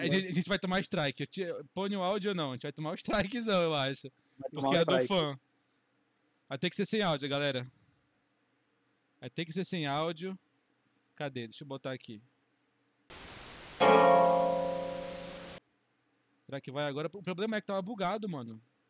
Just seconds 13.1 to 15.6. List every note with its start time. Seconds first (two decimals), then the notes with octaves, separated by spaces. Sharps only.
13.80 F3 G3 A3 C#4 A4 A#4